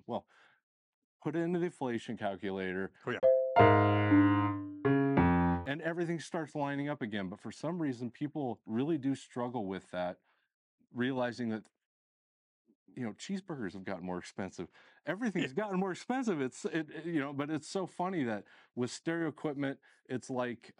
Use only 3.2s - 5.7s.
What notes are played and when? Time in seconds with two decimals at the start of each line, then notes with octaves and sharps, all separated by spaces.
3.23 C5 E5
3.56 G#2 A#4 E5 F5 A#5
4.11 D4
4.85 C#3
5.17 F2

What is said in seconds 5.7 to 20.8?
and everything starts lining up again. But for some reason, people really do struggle with that, realizing that you know cheeseburgers have gotten more expensive. Everything's gotten more expensive. It's it, it- you know, but it's so funny that with stereo equipment, it's like